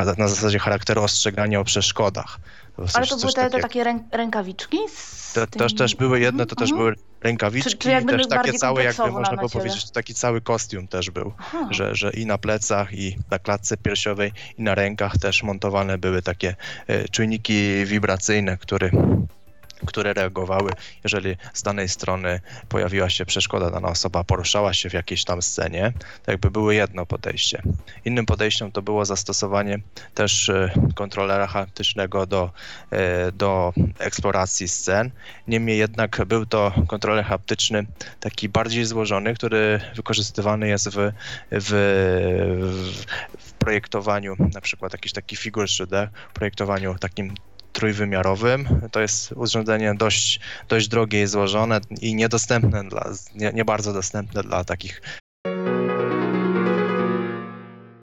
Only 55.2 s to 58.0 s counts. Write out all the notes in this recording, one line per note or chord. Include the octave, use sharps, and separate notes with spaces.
F#3 A#4 C#5
B2 G#4 B4
B2 G#4 B4
F#4 A#4
F#3 D#4 F#4
F4 G#4
F#3 F4 G#4
F4 G#4
A#2 F#4 A#4
G#4 B4
F#3 G#4 B4
G#4 B4
A#2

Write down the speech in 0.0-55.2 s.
na zasadzie charakteru ostrzegania o przeszkodach. Ale to były te, te takie rękawiczki? To, też, też były jedne, to też mhm. były rękawiczki czy, czy jakby też takie całe, jakby można było powiedzieć, taki cały kostium też był, że, że i na plecach, i na klatce piersiowej, i na rękach też montowane były takie e, czujniki wibracyjne, które które reagowały, jeżeli z danej strony pojawiła się przeszkoda, dana osoba poruszała się w jakiejś tam scenie, to jakby było jedno podejście. Innym podejściem to było zastosowanie też e, kontrolera haptycznego do, e, do eksploracji scen. Niemniej jednak był to kontroler haptyczny taki bardziej złożony, który wykorzystywany jest w, w, w projektowaniu, na przykład jakiś taki figur 3D, projektowaniu takim trójwymiarowym. To jest urządzenie dość, dość drogie i złożone i niedostępne dla, nie, nie bardzo dostępne dla takich